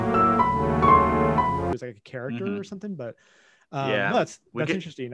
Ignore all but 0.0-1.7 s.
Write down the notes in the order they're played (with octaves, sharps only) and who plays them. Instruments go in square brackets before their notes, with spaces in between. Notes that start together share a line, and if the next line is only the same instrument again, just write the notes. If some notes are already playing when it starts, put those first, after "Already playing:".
Already playing: [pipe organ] A2 F#3 A#3
[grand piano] E6
[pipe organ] D#2 C#3 F#3 A3 [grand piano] B5
[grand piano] C#6
C6
[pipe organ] F2 C#3 F3 [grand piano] B5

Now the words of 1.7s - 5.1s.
was like a character mm-hmm. or something. But um, yeah, no, that's that's get, interesting.